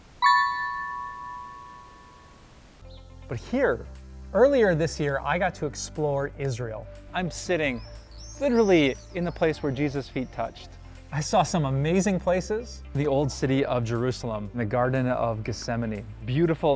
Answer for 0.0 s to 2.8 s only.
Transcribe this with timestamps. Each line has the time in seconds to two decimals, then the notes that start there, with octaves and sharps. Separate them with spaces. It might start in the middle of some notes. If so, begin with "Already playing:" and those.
0.22 B5 C#6 A6